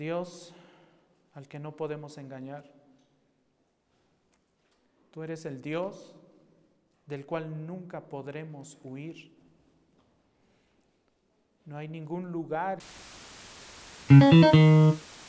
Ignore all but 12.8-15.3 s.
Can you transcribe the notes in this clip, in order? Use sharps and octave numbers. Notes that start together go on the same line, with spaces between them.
C#3
C#4
E3
D#4
D#3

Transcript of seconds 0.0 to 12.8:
Dios al que no podemos engañar. Tú eres el Dios del cual nunca podremos huir. No hay ningún lugar